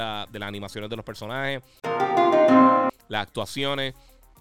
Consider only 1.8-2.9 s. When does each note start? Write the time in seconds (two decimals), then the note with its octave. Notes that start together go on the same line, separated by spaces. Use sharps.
1.84 A#2 F3 A#4
2.00 G4
2.17 F4
2.32 D#4
2.48 A#2 G3 C4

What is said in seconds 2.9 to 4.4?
las actuaciones